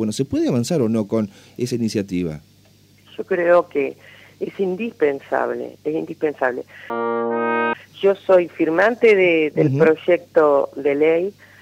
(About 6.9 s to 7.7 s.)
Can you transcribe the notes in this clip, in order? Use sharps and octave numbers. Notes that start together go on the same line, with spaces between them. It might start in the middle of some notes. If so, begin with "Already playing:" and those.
Already playing: A#2 A#3
D#4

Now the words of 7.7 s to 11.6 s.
Yo soy firmante del proyecto de ley